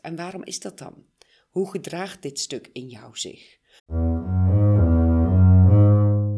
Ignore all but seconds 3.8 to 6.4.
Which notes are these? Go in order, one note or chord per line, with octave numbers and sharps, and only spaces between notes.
E2
F#2
G#2
E2
F#2
G#2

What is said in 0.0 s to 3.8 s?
En waarom is dat dan? Hoe gedraagt dit stuk in jou zich?